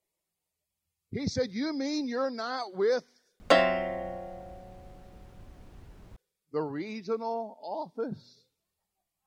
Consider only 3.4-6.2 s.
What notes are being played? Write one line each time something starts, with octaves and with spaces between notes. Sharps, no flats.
F#3 C4 F4 E5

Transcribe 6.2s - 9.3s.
the regional office?